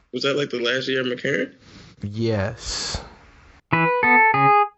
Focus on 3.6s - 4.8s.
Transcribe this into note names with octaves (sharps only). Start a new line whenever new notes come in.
E3 B4
B3 A4
C#3 G#4